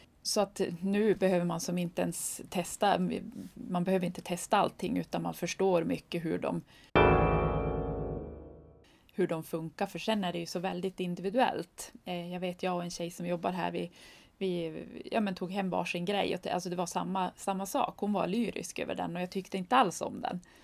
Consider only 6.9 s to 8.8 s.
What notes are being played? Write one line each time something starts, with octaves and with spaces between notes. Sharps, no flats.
G#1 D2 C#3 E3 G5 A5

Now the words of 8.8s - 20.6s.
hur de funkar för sen är det ju så väldigt individuellt. Eh, jag vet jag och en tjej som jobbar här, vi, vi ja, men tog hem varsin grej. Alltså det var samma, samma sak, hon var lyrisk över den och jag tyckte inte alls om den.